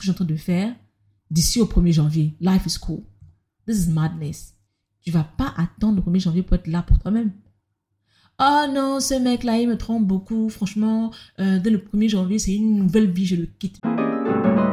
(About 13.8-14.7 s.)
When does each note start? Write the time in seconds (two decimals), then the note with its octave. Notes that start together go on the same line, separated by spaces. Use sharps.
13.83 E3 A#3 C4 E4 G#4
13.97 C4 C#4 G4 G#4 D5 D#5
14.12 E6
14.25 D2 G2 B2 C4 F#4 A4
14.44 D2 A2 G3 A#3 C#5
14.56 E4 B4 D#5 C6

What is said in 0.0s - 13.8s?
j'ai en train de faire d'ici au 1er janvier. Life is cool. Madness. Tu vas pas attendre le 1er janvier pour être là pour toi-même. Oh non, ce mec-là, il me trompe beaucoup. Franchement, euh, dès le 1er janvier, c'est une nouvelle vie, je le quitte.